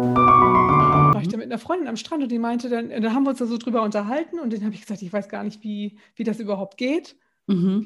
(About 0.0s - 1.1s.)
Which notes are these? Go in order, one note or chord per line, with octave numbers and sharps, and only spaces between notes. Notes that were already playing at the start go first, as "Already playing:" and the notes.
Already playing: B2 B3
B3 D6
C#6
F#3 B5
C6
D3 D6
C#6
D3 D6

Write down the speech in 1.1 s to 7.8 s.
war ich mhm. dann mit einer Freundin am Strand und die meinte dann, da haben wir uns da so drüber unterhalten und dann habe ich gesagt, ich weiß gar nicht, wie, wie das überhaupt geht. Mhm.